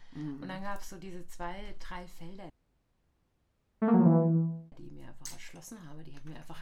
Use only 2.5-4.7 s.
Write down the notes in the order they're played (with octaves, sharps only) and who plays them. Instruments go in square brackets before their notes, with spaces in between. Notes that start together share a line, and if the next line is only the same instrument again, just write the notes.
[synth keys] A3
A#3
F#3
F3
E3